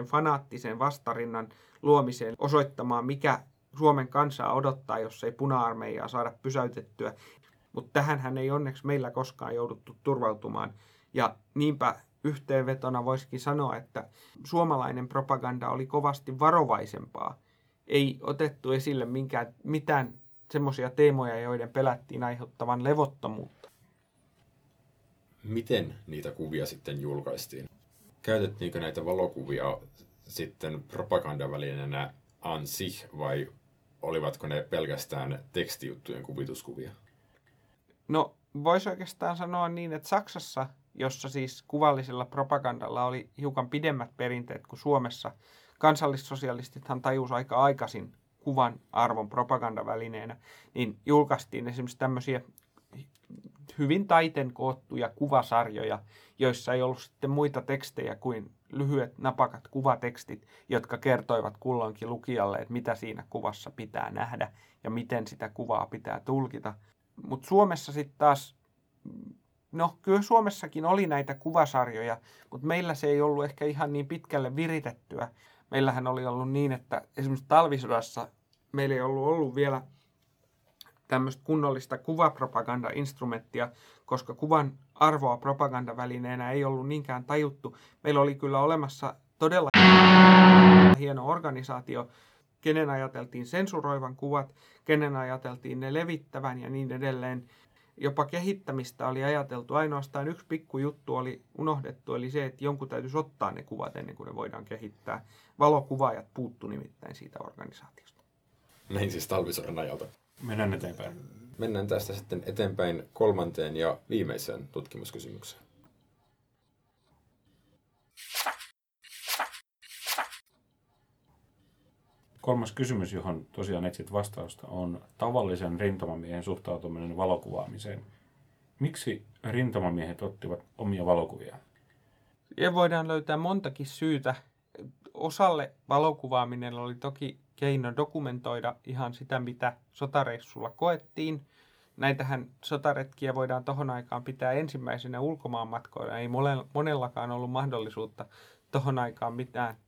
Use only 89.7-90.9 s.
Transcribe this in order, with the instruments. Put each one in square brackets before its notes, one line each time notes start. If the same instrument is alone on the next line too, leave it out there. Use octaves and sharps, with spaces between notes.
[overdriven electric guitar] G2 F#3